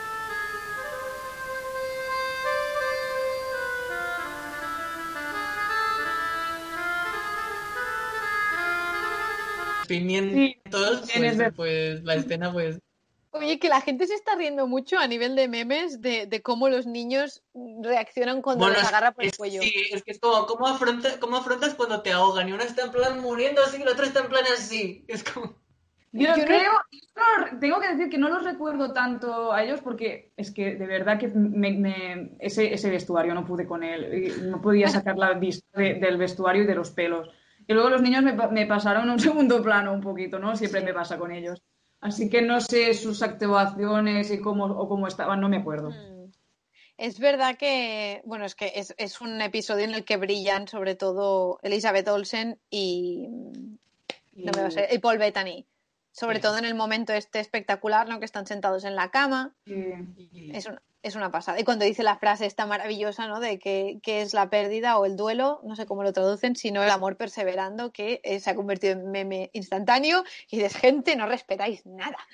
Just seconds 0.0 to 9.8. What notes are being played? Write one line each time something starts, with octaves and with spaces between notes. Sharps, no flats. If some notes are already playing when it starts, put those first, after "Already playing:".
Already playing: A4
G#4
G#4
C5
D5
C5
C5
C5
D5
D5
C5
C5
B4
F4
E4
D4
D4
E4
E4
E4
D4
G#4
G#4
A4
D4
E4
E4
F4
A4
G#4
A4
G#4
B4
A4
A4
G#4
E4
F4
G#4
A4
G#4
A4
G#4
A4
G#4
F4
G#4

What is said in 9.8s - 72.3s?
pimientos, tienes pues, pues la escena pues Oye, que la gente se está riendo mucho a nivel de memes de, de cómo los niños reaccionan cuando Bueno, les es- agarra por el es- cuello. Sí, es que es como, ¿cómo, afronta- ¿cómo afrontas cuando te ahogan? Y uno está en plan muriendo así y el otro está en plan así. Es como... Yo, Yo creo, no, tengo que decir que no los recuerdo tanto a ellos porque es que de verdad que me- me- ese, ese vestuario no pude con él, y no podía sacar la vista de- del vestuario y de los pelos. Y luego los niños me, me pasaron a un segundo plano un poquito, ¿no? Siempre Sí. me pasa con ellos. Así que no sé sus actuaciones y cómo, o cómo estaban, no me acuerdo. Mm. Es verdad que, bueno, es que es, es un episodio en el que brillan sobre todo Elizabeth Olsen y, no me va a ser, y Paul Bettany. Sobre Sí. todo en el momento este espectacular, ¿no? Que están sentados en la cama. Sí. Es una, es una pasada. Y cuando dice la frase esta maravillosa, ¿no? De que, que es la pérdida o el duelo, no sé cómo lo traducen, sino el amor perseverando, que eh, se ha convertido en meme instantáneo y dices, gente, no respetáis nada.